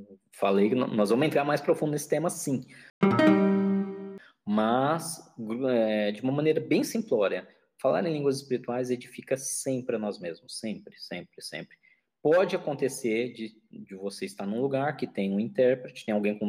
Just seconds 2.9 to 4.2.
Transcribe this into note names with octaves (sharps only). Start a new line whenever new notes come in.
G3
A#2
D#4
G3